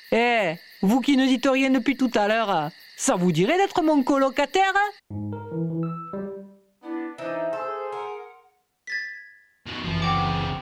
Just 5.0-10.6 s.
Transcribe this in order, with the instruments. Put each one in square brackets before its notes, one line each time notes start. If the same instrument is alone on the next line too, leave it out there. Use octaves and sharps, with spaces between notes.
[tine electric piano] G#2
A#4
E3
E3
E6
G3
[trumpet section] B3 D4 [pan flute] E4
[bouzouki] E3 [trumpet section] D4 D#4 [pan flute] C5
[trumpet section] G#4 C6 [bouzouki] A4
[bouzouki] A#4 [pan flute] F#5
[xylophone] G#6 A6 B6
[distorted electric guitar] B2 D#3
[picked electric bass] F#1 C2 E3 [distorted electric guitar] F3
[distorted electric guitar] C#3 C4 [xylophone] F#5 G5 D6